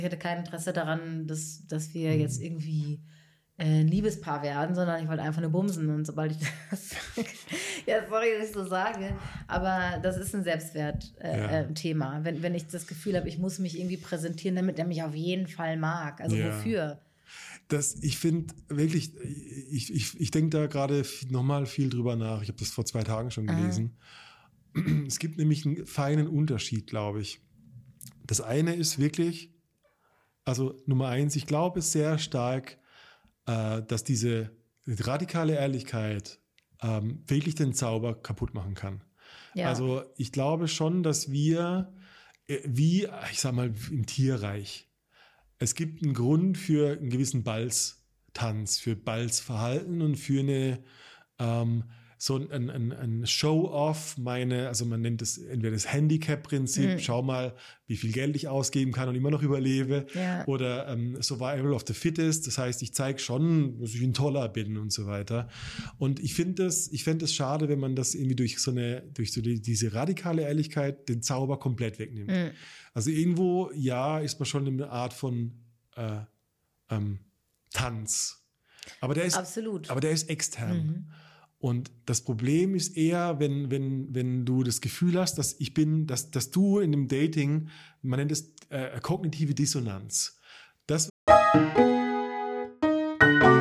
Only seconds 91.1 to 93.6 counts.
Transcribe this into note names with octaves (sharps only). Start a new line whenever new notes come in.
D#5 E5 G#5 D#6
D#3
B3 G#4
D#4
D3 F#6 A#6
C3 A3 F#4 D6